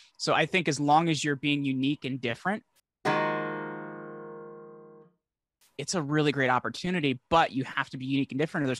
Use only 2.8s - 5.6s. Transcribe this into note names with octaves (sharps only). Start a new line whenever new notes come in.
D#3 F3 G#3 A#3 F#4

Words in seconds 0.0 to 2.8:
So I think as long as you're being unique and different,